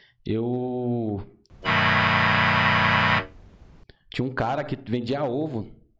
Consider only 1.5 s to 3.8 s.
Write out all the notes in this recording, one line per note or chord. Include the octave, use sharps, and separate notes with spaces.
G2 B2 D#3 F#3 A3 B5